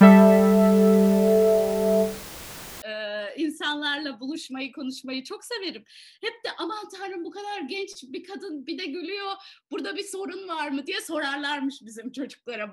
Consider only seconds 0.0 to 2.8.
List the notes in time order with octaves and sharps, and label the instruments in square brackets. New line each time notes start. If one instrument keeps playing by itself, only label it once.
[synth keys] G3 A4 E5